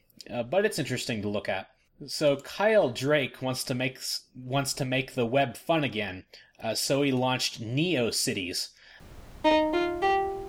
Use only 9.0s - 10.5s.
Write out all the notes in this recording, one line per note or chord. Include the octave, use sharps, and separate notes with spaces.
D#4
F4
G4